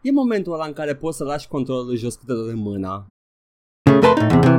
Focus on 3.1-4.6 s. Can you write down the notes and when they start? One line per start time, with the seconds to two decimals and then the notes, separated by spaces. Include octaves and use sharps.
3.87 C#3 A3
4.02 F2 A3 A#4 B4 A5 C6
4.17 A2 D#4
4.30 E2 C3
4.43 C3 E3